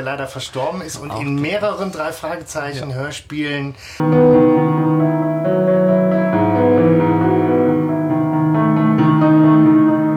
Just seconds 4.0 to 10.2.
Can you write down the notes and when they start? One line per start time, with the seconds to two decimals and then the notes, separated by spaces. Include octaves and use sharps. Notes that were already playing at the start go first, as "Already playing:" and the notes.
Already playing: D#3 B3
4.12 B3
4.33 D#3
4.56 D#3
4.78 D#3
5.00 E4
5.22 E4
5.45 F#3
5.67 F#3
5.88 E4
6.11 E4
6.33 G#2
6.55 B3
6.77 E3
7.00 G#2
7.21 F#4
7.44 B3
7.66 D#3
7.89 E4
8.10 D#3
8.33 D#3
8.54 A3
8.76 A3
8.98 D#3
9.21 D#4
9.43 A3
9.65 D#3
9.88 D#4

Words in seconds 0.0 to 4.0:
leider verstorben ist und in mehreren drei Fragezeichen Hörspielen